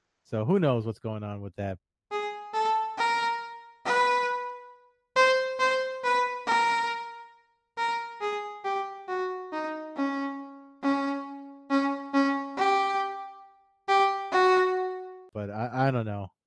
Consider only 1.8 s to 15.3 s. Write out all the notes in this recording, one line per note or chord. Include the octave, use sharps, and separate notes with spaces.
G#4
A4
A#4
B4
C5
C5
B4
A#4
A#4
G#4
G4
F#4
D#4
C#4
C#4
C#4
C#4
G4
G4
F#4